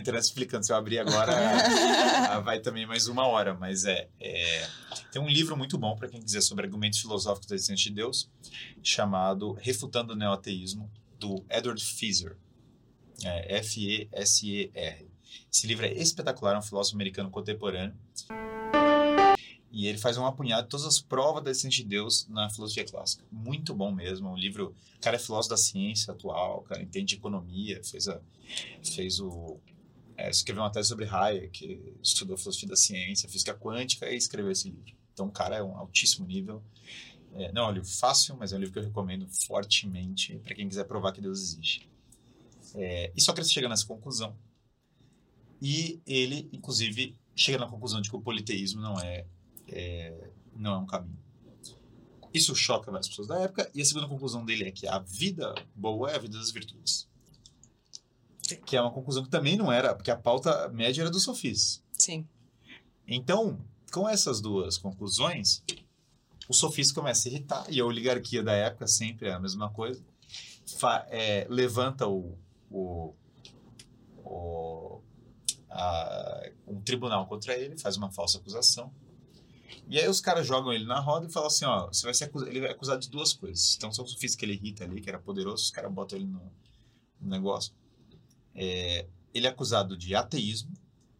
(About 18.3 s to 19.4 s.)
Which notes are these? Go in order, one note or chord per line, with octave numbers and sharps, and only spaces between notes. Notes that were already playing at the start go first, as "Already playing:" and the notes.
Already playing: A3
D4
G4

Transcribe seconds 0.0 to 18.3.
internet explicando. Se eu abrir agora, ah, vai também mais uma hora. Mas é, é tem um livro muito bom para quem quiser sobre argumentos filosóficos da existência de Deus, chamado Refutando o Neoateísmo, do Edward Feser. É, F-E-S-E-R. Esse livro é espetacular, é um filósofo americano contemporâneo.